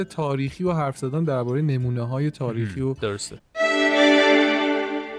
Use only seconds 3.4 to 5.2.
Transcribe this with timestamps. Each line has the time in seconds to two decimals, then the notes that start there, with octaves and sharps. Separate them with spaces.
3.59 A3 D4 G4 E5
3.97 D5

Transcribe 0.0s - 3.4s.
تاریخی و حرف زدن درباره نمونه های تاریخی و درسته.